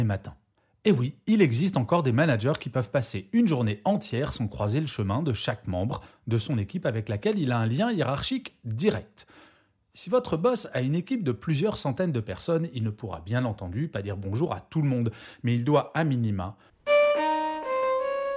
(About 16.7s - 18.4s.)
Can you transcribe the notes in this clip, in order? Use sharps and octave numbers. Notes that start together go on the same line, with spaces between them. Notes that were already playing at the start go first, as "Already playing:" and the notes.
D5
D#4
C5
C#5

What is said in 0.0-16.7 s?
matins. Et oui, il existe encore des managers qui peuvent passer une journée entière sans croiser le chemin de chaque membre de son équipe avec laquelle il a un lien hiérarchique direct. Si votre boss a une équipe de plusieurs centaines de personnes, il ne pourra bien entendu pas dire bonjour à tout le monde, mais il doit à minima